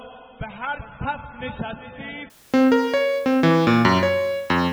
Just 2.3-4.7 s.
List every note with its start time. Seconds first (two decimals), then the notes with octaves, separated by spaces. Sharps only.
2.54 C4
2.72 A#4
2.94 C#5
3.26 C4
3.43 E3
3.67 A#2
3.85 F#2
4.03 C#5
4.50 F2